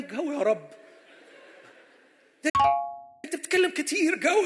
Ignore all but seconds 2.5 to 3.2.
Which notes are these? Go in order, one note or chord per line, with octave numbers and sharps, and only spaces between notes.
F5 G#5 C#6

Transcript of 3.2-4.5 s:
أنت بتتكلم كتير جوي